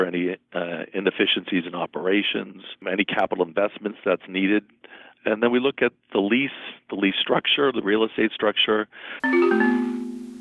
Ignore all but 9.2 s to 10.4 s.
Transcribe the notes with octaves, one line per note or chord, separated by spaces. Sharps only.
C4
F4
G4
A3
B3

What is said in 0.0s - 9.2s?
are any uh, inefficiencies in operations, any capital investments that's needed. And then we look at the lease, the lease structure, the real estate structure.